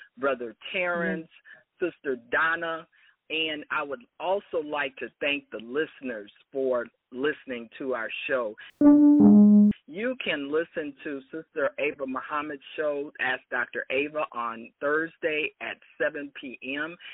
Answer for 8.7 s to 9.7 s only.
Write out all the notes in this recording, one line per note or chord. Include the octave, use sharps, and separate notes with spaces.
D4
G#3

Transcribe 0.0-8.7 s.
Brother Terrence, mm-hmm. Sister Donna. And I would also like to thank the listeners for listening to our show.